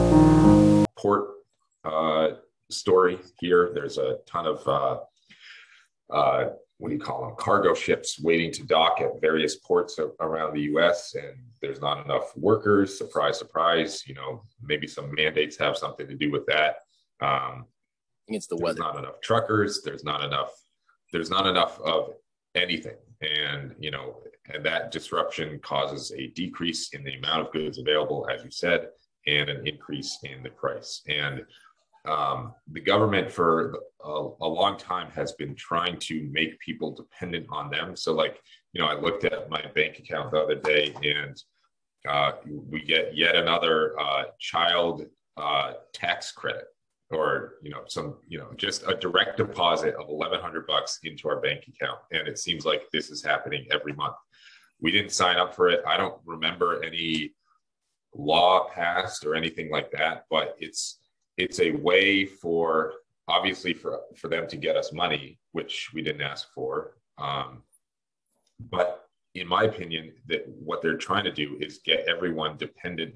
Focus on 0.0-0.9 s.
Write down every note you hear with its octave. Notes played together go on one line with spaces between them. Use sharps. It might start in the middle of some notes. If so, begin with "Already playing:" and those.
Already playing: A#1
D#3
G#2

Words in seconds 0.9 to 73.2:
port uh, story here. There's a ton of uh, what do you call them? Cargo ships waiting to dock at various ports around the US and there's not enough workers. Surprise surprise you know maybe some mandates have something to do with that. Um, it's the weather. not enough truckers. There's not enough there's not enough of anything. And you know and that disruption causes a decrease in the amount of goods available as you said and an increase in the price. And um, the government for a, a, long time has been trying to make people dependent on them. So, like, you know, I looked at my bank account the other day and uh, we get yet another uh, child uh, tax credit or, you know, some, you know, just a direct deposit of 1100 bucks into our bank account. And it seems like this is happening every month. We didn't sign up for it. I don't remember any law passed or anything like that, but it's, it's a way for obviously for for them to get us money, which we didn't ask for. Um, but in my opinion, that what they're trying to do is get everyone dependent